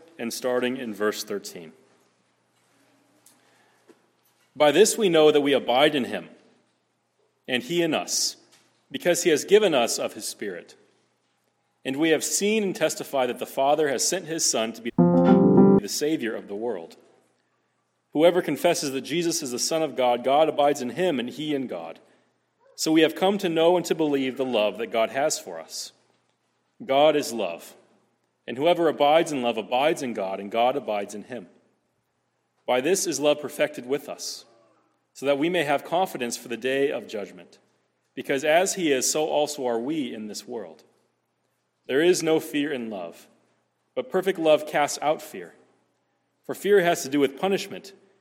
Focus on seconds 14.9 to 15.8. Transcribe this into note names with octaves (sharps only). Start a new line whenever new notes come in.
F3
C4
G3
D3
G3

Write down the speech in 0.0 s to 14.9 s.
and starting in verse 13. By this we know that we abide in him, and he in us, because he has given us of his Spirit. And we have seen and testified that the Father has sent his Son to be